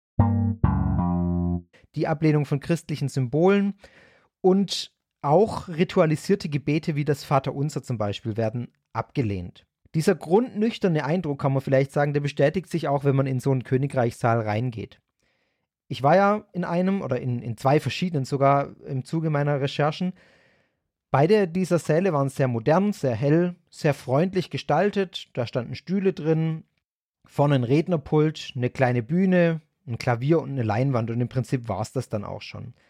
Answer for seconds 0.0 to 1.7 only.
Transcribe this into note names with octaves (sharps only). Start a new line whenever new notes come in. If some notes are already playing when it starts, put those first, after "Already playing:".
G2 A#3
C#2 F#2 A2
F2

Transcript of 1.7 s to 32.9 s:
die Ablehnung von christlichen Symbolen und auch ritualisierte Gebete wie das Vaterunser zum Beispiel werden abgelehnt. Dieser grundnüchterne Eindruck, kann man vielleicht sagen, der bestätigt sich auch, wenn man in so einen Königreichssaal reingeht. Ich war ja in einem oder in, in zwei verschiedenen sogar im Zuge meiner Recherchen. Beide dieser Säle waren sehr modern, sehr hell, sehr freundlich gestaltet. Da standen Stühle drin, vorne ein Rednerpult, eine kleine Bühne, ein Klavier und eine Leinwand und im Prinzip war es das dann auch schon.